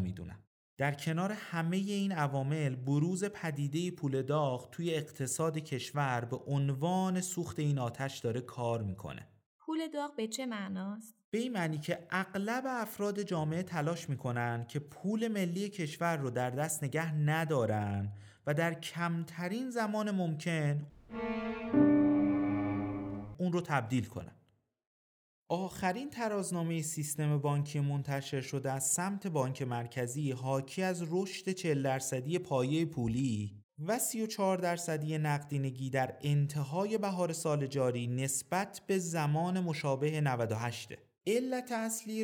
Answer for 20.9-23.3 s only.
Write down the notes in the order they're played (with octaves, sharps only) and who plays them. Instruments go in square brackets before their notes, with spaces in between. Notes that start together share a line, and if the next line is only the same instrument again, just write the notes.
[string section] A3 A#3
[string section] G#2 [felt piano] C3 [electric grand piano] D4